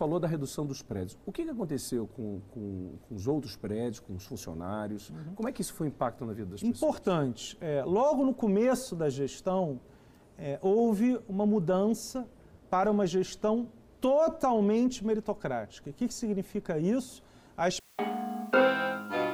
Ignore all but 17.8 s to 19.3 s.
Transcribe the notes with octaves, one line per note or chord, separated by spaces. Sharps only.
G#3 A#3 G#4 F#5
G#2 E3 B3 C4 C5 F6
G2 B2 F4